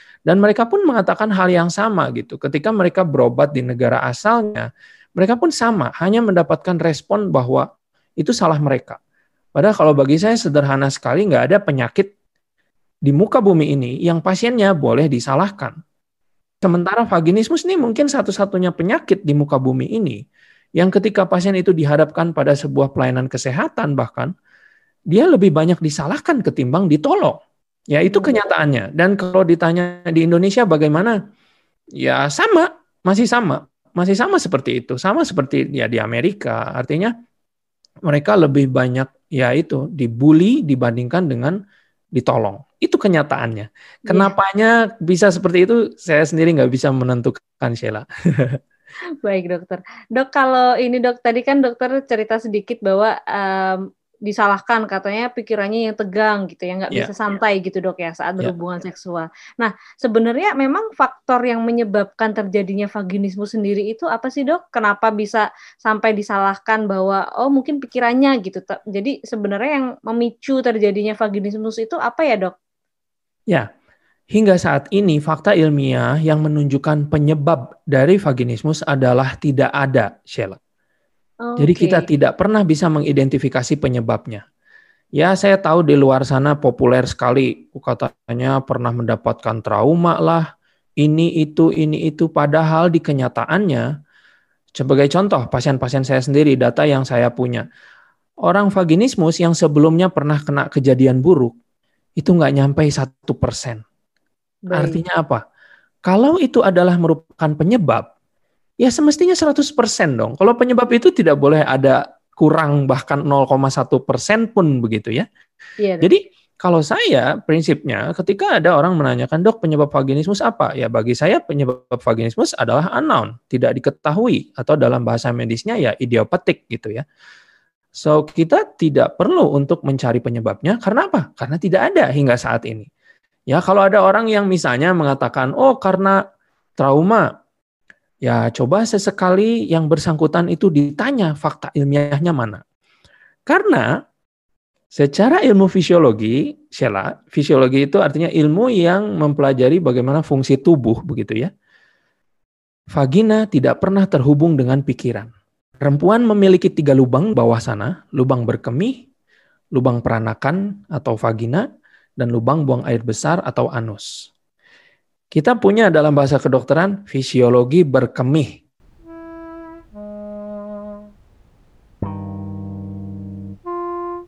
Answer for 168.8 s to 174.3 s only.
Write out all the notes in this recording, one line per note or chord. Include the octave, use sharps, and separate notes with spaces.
E4
G#3
G2 D#3
F4